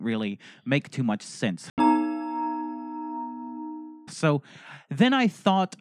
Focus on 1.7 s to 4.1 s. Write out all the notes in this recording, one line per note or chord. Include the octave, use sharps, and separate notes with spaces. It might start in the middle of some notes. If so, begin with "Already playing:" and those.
B3 D#4 A#5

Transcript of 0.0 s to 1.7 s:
really make too much sense.